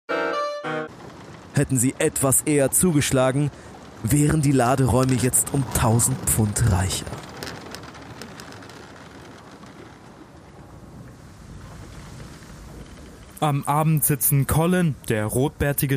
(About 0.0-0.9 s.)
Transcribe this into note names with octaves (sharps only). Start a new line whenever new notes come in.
F#2 E3 D4 A#4 C5 E5
D5
B2 D#3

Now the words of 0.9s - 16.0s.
Hätten sie etwas eher zugeschlagen, wären die Laderäume jetzt um 1000 Pfund reicher. Am Abend sitzen Colin, der rotbärtige